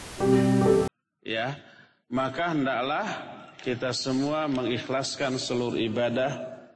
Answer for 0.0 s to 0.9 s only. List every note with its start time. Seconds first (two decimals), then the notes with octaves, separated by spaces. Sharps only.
0.19 B2 G3 C4 G4
0.61 G4
0.66 A4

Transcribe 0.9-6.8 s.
ya maka hendaklah kita semua mengikhlaskan seluruh ibadah